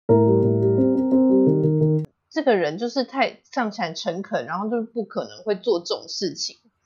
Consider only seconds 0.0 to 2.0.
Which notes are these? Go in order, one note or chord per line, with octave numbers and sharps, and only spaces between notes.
A2 A#4
G3
A2
G3
C4
C4
C4
G3
D#3
D#3
D#3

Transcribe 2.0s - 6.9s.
这个人就是太上起来诚恳，然后就是不可能会做这种事情。